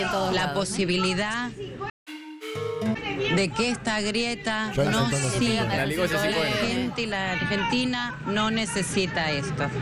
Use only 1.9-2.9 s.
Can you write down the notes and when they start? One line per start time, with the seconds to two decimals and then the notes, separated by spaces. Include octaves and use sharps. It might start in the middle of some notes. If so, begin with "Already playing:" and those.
2.07 D#4
2.41 A4
2.55 D#3
2.81 B2 A3